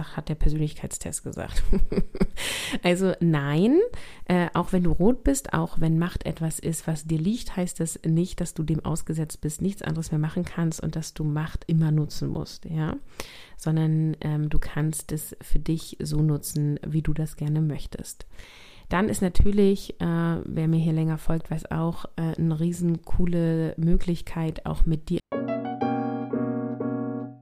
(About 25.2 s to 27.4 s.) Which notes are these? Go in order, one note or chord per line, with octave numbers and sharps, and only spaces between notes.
B2 A#3 C#4 C#5
E5
F#5
B2 A#3 C#4 G5
B2 A#3 C#4
B2 A#3 C#4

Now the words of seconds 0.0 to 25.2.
hat der Persönlichkeitstest gesagt. also nein, äh, auch wenn du rot bist, auch wenn Macht etwas ist, was dir liegt, heißt das nicht, dass du dem ausgesetzt bist, nichts anderes mehr machen kannst und dass du Macht immer nutzen musst, ja, sondern ähm, du kannst es für dich so nutzen, wie du das gerne möchtest. Dann ist natürlich, äh, wer mir hier länger folgt, weiß auch, äh, eine riesen coole Möglichkeit, auch mit dir